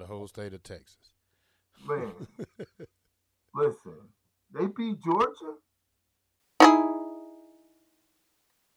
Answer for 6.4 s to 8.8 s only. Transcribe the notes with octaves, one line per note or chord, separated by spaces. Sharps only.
D#4 E4 G#4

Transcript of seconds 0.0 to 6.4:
the whole state of Texas. Man, listen, they beat Georgia.